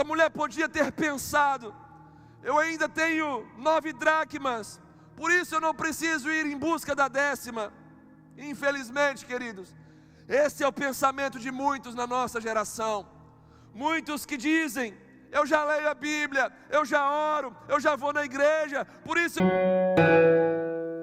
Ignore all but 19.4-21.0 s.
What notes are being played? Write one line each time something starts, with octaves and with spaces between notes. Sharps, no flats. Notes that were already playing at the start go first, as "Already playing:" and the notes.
Already playing: F#3
E3